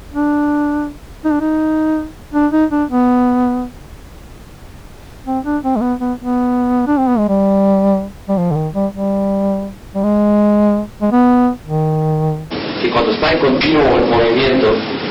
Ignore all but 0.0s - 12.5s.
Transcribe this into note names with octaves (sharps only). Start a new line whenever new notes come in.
D4
D#4
D4
D#4
D4
D#4
D4
B3
C4
D4
C4
G#3
B3
B3
B3
D4
C4
B3
G#3
G3
G3
F3
D3
D#3
G3
G3
G3
G#3
G#3
B3
D#3